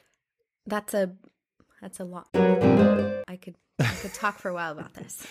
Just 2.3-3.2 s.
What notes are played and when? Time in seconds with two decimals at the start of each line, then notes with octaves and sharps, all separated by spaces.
2.34 F#3 G3 A#4 B4 C#5
2.61 A#2 D3 F3 G3 C4
2.77 G#3 C5 D5
2.96 C5 D5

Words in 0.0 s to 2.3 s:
That's a, that's a lot.